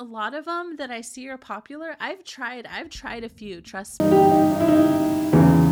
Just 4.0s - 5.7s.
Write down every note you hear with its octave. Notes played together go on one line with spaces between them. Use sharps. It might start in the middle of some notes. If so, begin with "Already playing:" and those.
Already playing: G2 E3 D#4
G4
D#4
D#4
E4
D#4
E2 C#3 E3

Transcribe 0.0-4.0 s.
lot of them that I see are popular. I've tried I've tried a few, trust